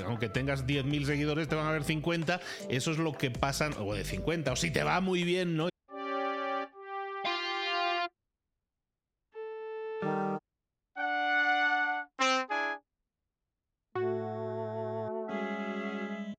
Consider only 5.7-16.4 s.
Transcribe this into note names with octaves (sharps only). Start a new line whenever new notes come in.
C#4 G4 D5
G4
F4 F5
A4
D#3 G3
D4 F#5
C4
D4 E4 G#4 G#5
A2 A3 F#4
G3 G#3 C#4 G#4 E5